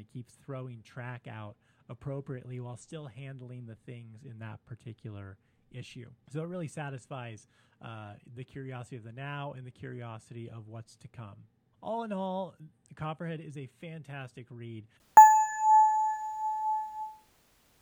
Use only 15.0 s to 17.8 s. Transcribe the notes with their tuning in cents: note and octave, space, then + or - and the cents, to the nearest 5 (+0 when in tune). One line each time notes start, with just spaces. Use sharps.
A5 -30